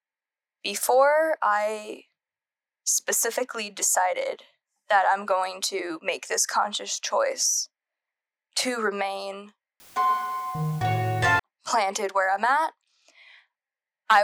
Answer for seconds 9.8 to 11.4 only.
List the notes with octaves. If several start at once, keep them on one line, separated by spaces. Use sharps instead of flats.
F#5 C6
D#3
A2 F#4 C#5
F#2 F4 C5 A5